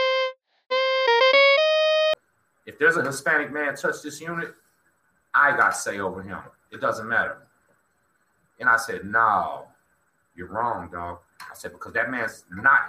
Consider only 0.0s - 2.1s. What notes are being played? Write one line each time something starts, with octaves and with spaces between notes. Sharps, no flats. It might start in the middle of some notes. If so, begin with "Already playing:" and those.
Already playing: C5
C5
A#4
C5
C#5
D#5